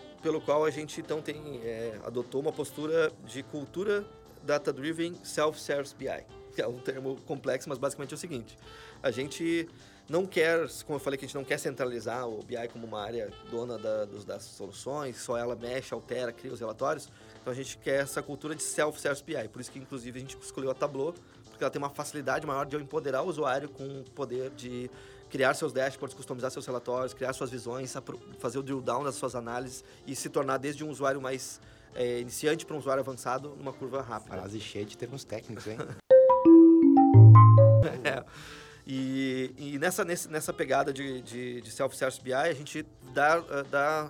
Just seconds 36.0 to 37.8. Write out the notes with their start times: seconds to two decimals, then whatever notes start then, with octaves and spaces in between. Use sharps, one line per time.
36.11 C5
36.30 B5
36.45 E4
36.83 C#4
36.97 G5
37.14 A2
37.35 C6
37.58 C#5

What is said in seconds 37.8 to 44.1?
é. E, e nessa, nessa pegada de, de, de self-service BI, a gente dá, uh, dá